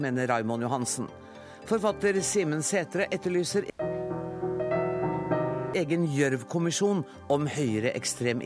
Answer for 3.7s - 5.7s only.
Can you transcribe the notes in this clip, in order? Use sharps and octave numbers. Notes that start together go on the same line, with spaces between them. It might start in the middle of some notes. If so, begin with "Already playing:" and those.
E2 B2 F#3 D#5
E2 B2 F#3
E2 B2 F#3
D#5
E2 B2 F#3 E5
E2 C3 D#3 F#3
E2 C3 D#3 F#3 D#5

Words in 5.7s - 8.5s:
egen Gjørv-kommisjon om høyreekstrem